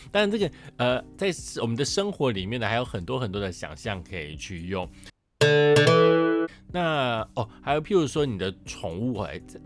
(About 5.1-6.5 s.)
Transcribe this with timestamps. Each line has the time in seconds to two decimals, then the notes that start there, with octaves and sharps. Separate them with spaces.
5.41 D3
5.76 D3
5.87 E3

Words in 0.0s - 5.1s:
当然这个呃，在我们的生活里面呢，还有很多很多的想象可以去用。